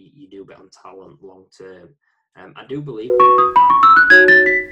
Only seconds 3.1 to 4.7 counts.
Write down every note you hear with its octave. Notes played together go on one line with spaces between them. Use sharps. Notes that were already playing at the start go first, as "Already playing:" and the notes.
Already playing: F#4 B4
C#6
D#6
B5
C#6
E6
F#6
D#4 F#4 C#5 G#6
A6
B6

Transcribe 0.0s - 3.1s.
you do bet on talent long term. Um, I do believe